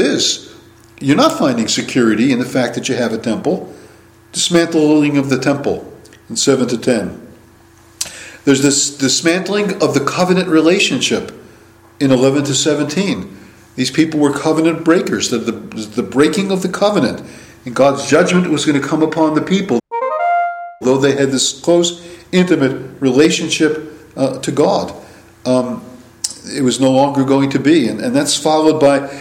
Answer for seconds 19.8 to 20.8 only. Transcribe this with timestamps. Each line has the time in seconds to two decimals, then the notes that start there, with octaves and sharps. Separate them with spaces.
19.92 A#4
20.01 C5
20.10 D#5
20.19 F5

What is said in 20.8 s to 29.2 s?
though they had this close, intimate relationship uh, to God. Um, it was no longer going to be. And, and that's followed by